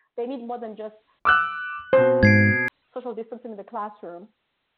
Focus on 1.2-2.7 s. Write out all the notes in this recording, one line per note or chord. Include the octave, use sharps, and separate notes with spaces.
D6 E6 F#6
B2 C4 C5
G#2 G#6 C7 D7